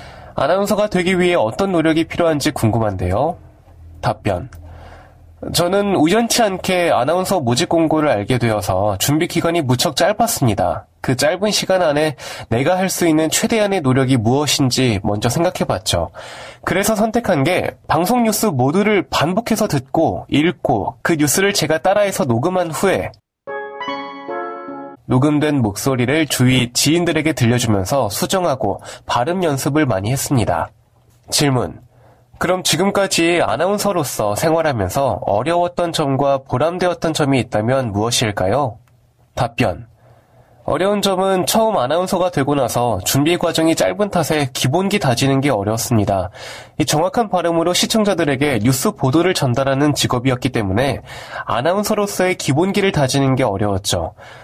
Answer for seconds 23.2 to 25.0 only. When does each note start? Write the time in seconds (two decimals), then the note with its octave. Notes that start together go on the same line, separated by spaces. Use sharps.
23.47 G#4 C#5
23.81 B5
23.88 C#4 C#6
24.28 F4 A4 C#5
24.68 C#4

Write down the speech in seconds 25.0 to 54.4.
녹음된 목소리를 주위 지인들에게 들려주면서 수정하고 발음 연습을 많이 했습니다. 질문. 그럼 지금까지 아나운서로서 생활하면서 어려웠던 점과 보람되었던 점이 있다면 무엇일까요? 답변. 어려운 점은 처음 아나운서가 되고 나서 준비 과정이 짧은 탓에 기본기 다지는 게 어려웠습니다. 이 정확한 발음으로 시청자들에게 뉴스 보도를 전달하는 직업이었기 때문에 아나운서로서의 기본기를 다지는 게 어려웠죠.